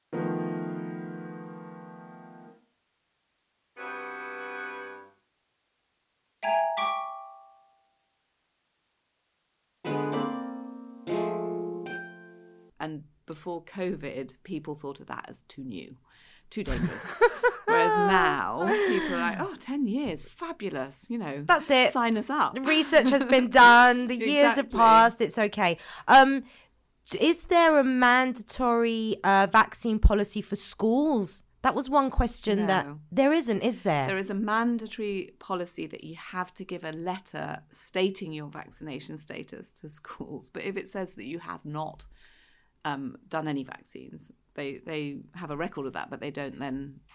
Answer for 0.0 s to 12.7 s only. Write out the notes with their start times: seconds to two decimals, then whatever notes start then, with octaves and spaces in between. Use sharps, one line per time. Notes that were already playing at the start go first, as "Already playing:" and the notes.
0.13 D#3 F3 A3 B3 A#4
3.77 G2 B3 C4 F#4
6.43 E5 G5 G#5 A#5 G#6
6.77 G5 C#6 D6 B6
9.85 D3 G#3 B3 B4
10.12 A#3 C4 D5 B5
11.07 F3 G#3 A3
11.86 G5